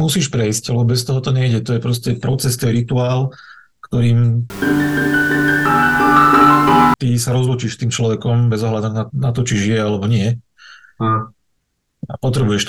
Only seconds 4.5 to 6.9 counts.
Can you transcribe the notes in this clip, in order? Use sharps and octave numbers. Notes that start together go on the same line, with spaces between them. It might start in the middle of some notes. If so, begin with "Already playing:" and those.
Already playing: G2
D3 G6
A6
D3 G6
F#6
D3 A6
G6
E2 E6
F#6
D3 D6
E6
D3 E6
C6
E2 B5